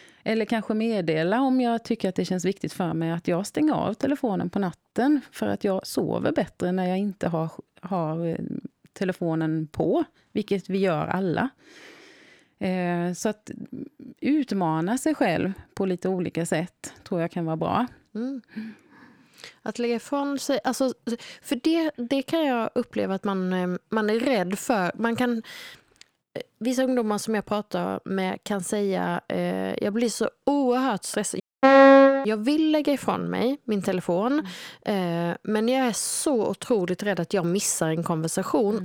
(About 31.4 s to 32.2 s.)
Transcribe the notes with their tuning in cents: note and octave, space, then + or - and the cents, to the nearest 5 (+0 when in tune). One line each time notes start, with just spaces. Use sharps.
C#4 -30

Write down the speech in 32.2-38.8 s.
Jag vill lägga ifrån mig min telefon mm. eh, men jag är så otroligt rädd att jag missar en konversation mm.